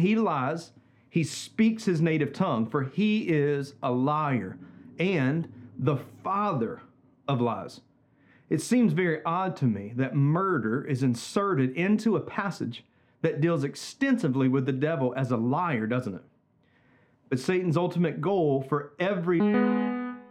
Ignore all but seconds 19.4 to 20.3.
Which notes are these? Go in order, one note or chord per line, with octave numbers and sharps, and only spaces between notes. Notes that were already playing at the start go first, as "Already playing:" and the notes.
Already playing: G#3
B3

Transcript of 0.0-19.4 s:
he lies, he speaks his native tongue, for he is a liar and the father of lies. It seems very odd to me that murder is inserted into a passage that deals extensively with the devil as a liar, doesn't it? But Satan's ultimate goal for every